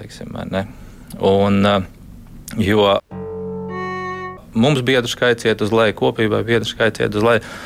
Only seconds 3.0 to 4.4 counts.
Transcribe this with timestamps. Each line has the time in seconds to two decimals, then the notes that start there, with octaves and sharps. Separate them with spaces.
3.11 F#1 A4
3.71 F#4